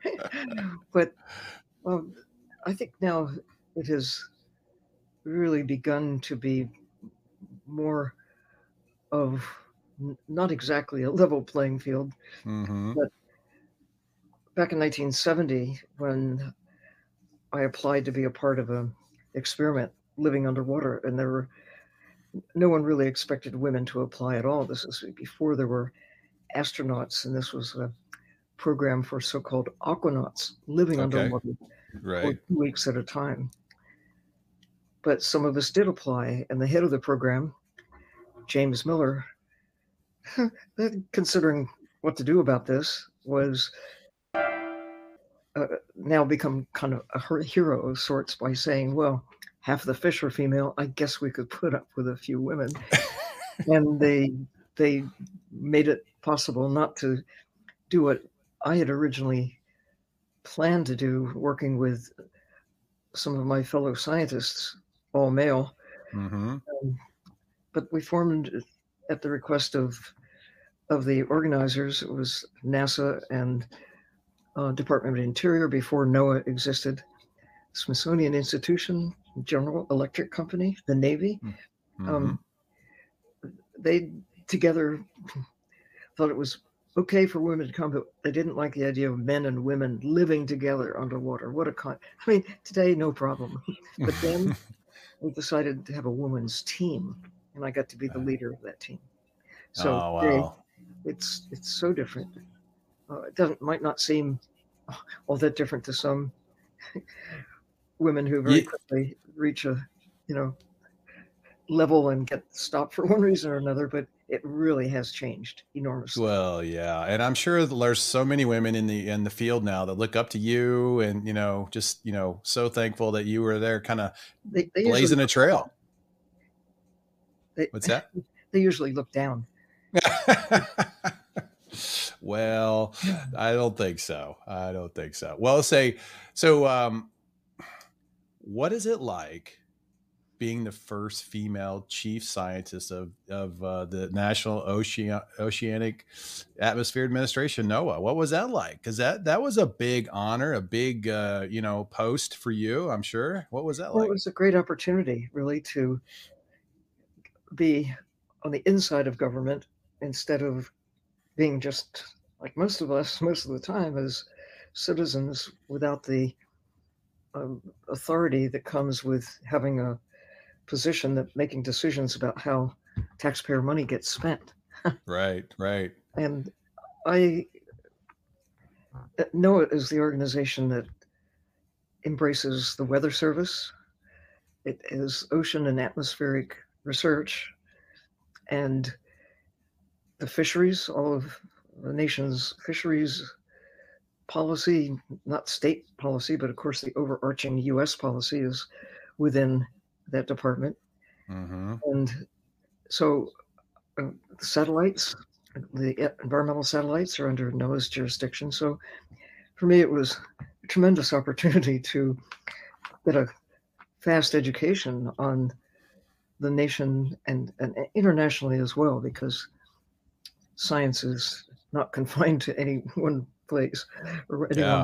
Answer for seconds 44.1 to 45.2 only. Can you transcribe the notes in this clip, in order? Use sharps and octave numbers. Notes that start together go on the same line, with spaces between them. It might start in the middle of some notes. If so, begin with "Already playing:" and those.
E4 D5 E5 F5 G5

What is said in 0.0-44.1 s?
but well, I think now it has really begun to be more of not exactly a level playing field. Mm-hmm. Back in 1970, when I applied to be a part of an experiment living underwater, and there were no one really expected women to apply at all. This is before there were astronauts, and this was a program for so-called aquanauts living Okay. underwater for Right. two weeks at a time. But some of us did apply, and the head of the program, James Miller, considering what to do about this, was